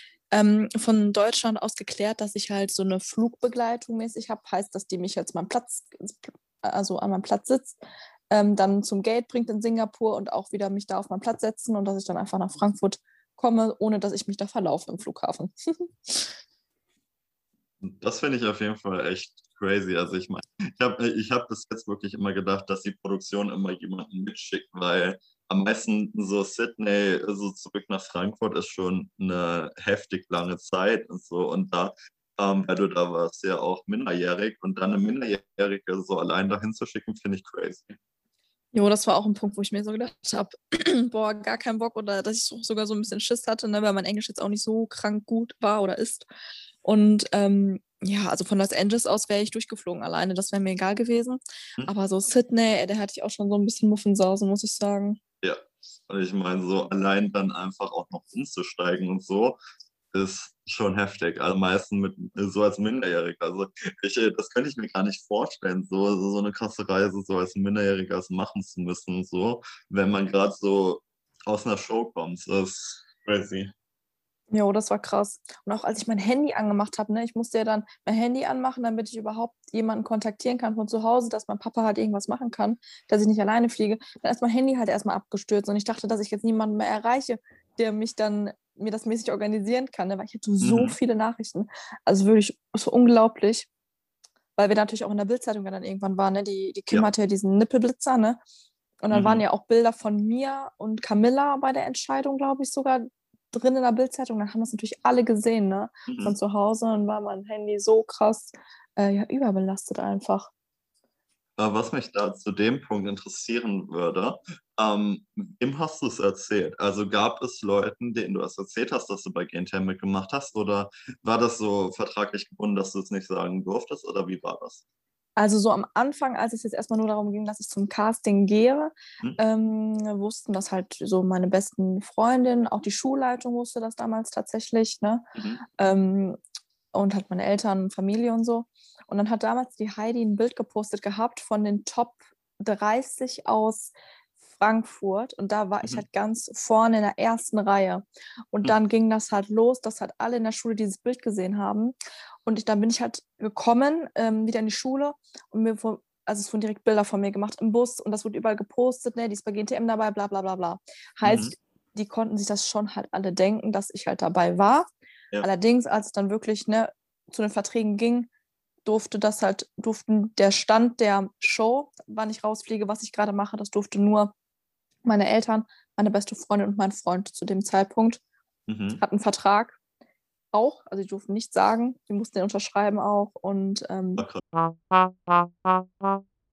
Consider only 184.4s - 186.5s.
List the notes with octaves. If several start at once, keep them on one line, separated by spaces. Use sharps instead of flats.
E3
F#3
F3
F#3
G3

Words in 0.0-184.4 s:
ähm, von Deutschland aus geklärt, dass ich halt so eine Flugbegleitung mäßig habe. Heißt, dass die mich jetzt meinem Platz, also an meinem Platz sitzt, ähm, dann zum Gate bringt in Singapur und auch wieder mich da auf meinen Platz setzen und dass ich dann einfach nach Frankfurt komme, ohne dass ich mich da verlaufe im Flughafen. Das finde ich auf jeden Fall echt crazy. Also ich meine, ich habe ich hab bis jetzt wirklich immer gedacht, dass die Produktion immer jemanden mitschickt, weil am meisten so Sydney, so zurück nach Frankfurt ist schon eine heftig lange Zeit und so. Und da, ähm, weil du da warst, ja auch minderjährig und dann eine Minderjährige so allein dahin zu schicken, finde ich crazy. Jo, das war auch ein Punkt, wo ich mir so gedacht habe, boah, gar keinen Bock oder dass ich so, sogar so ein bisschen Schiss hatte, ne, weil mein Englisch jetzt auch nicht so krank gut war oder ist. Und ähm, ja, also von Los Angeles aus wäre ich durchgeflogen alleine, das wäre mir egal gewesen. Hm. Aber so Sydney, ey, da hatte ich auch schon so ein bisschen Muffensausen, muss ich sagen. Und ich meine, so allein dann einfach auch noch umzusteigen und so ist schon heftig. Also meistens mit so als Minderjähriger. Also ich, äh, das könnte ich mir gar nicht vorstellen, so, so eine krasse Reise so als Minderjähriger machen zu müssen, so, wenn man gerade so aus einer Show kommt. Das ist crazy. Jo, das war krass. Und auch als ich mein Handy angemacht habe, ne, ich musste ja dann mein Handy anmachen, damit ich überhaupt jemanden kontaktieren kann von zu Hause, dass mein Papa halt irgendwas machen kann, dass ich nicht alleine fliege. Dann ist mein Handy halt erstmal abgestürzt und ich dachte, dass ich jetzt niemanden mehr erreiche, der mich dann mir das mäßig organisieren kann, ne, weil ich hatte so Mhm. viele Nachrichten. Also wirklich so unglaublich. Weil wir natürlich auch in der Bildzeitung dann irgendwann waren, ne? Die, die Kim Ja. hatte ja diesen Nippelblitzer, ne? Und dann waren Mhm. ja auch Bilder von mir und Camilla bei der Entscheidung, glaube ich, sogar drin in der Bildzeitung. Dann haben das natürlich alle gesehen, ne? Von Mhm. zu Hause und war mein Handy so krass äh, ja, überbelastet einfach. Was mich da zu dem Punkt interessieren würde, ähm, wem hast du es erzählt? Also gab es Leuten, denen du es erzählt hast, dass du bei Gentherm mitgemacht hast? Oder war das so vertraglich gebunden, dass du es nicht sagen durftest? Oder wie war das? Also so am Anfang, als es jetzt erstmal nur darum ging, dass ich zum Casting gehe, Hm. ähm, wussten das halt so meine besten Freundinnen, auch die Schulleitung wusste das damals tatsächlich, ne? Mhm. ähm, und halt meine Eltern, Familie und so. Und dann hat damals die Heidi ein Bild gepostet gehabt von den Top 30 aus Frankfurt und da war ich Mhm. halt ganz vorne in der ersten Reihe. Und Mhm. dann ging das halt los, dass halt alle in der Schule dieses Bild gesehen haben. Und ich, dann bin ich halt gekommen, ähm, wieder in die Schule und mir vor, also es wurden direkt Bilder von mir gemacht im Bus und das wurde überall gepostet, ne, die ist bei GNTM dabei, bla bla bla bla. Heißt, die konnten sich das schon halt alle denken, dass ich halt dabei war. Ja. Allerdings, als es dann wirklich ne, zu den Verträgen ging, durfte das halt, durften der Stand der Show, wann ich rausfliege, was ich gerade mache, das durfte nur meine Eltern, meine beste Freundin und mein Freund zu dem Zeitpunkt Mhm. hatten einen Vertrag auch, also die durften nichts sagen, die mussten den unterschreiben auch und ähm, krass.